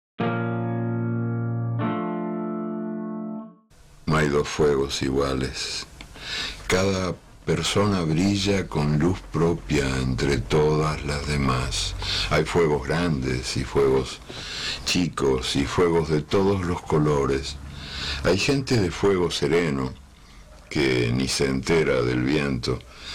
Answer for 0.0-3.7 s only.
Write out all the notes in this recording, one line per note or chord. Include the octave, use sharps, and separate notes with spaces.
A#2 F3 A#3 C#4
F3 A3 D4